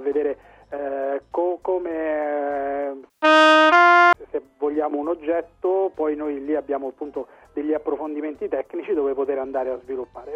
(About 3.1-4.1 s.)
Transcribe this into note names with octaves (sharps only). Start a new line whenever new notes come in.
D#4
F4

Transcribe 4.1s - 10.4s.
se vogliamo un oggetto, poi noi lì abbiamo appunto degli approfondimenti tecnici dove poter andare a sviluppare.